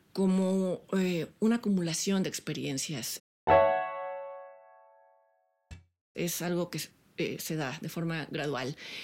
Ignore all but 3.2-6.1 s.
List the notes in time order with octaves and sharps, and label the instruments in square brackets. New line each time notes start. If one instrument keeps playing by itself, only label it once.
[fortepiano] C#5 E5 F#5 A5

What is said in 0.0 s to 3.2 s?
como eh, una acumulación de experiencias.